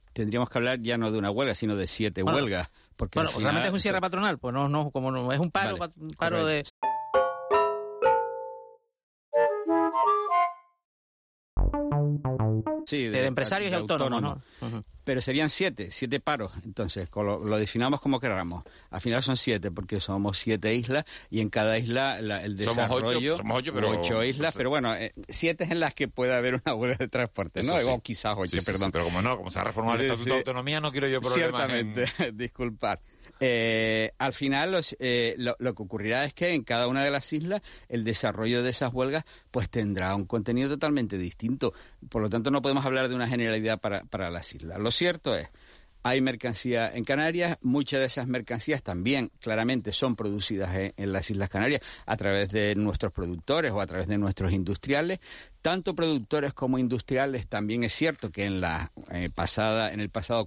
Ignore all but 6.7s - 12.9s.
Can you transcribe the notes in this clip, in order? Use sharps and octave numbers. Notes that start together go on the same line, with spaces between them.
D#5 A5
C5 F5 G#5 C#6
G#4 D#5 E5 A#5 B5 E6
A#4 C5 A5
A#4 D5 A5
G#4
E4 G#4
E5 A#5 C6
G#4 D6
F5 F#5 C6
F#1
D4
D3
C3
A2
D#4